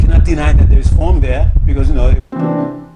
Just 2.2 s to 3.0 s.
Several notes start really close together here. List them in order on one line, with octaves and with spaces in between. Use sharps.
C4 E3 D4 C3